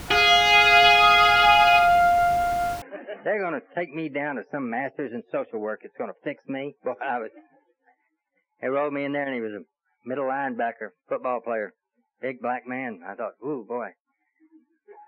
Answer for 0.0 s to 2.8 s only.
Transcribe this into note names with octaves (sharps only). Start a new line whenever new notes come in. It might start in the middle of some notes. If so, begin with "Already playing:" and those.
G#4 F5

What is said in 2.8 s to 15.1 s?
They're going to take me down to some master's in social work. It's going to fix me. Boy, I was. They rolled me in there, and he was a middle linebacker, football player, big black man. I thought, ooh, boy,